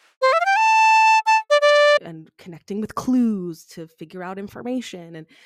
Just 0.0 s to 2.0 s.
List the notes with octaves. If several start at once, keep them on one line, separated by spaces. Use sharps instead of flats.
C5
E5
F5
G5
A5
A5
D5
D5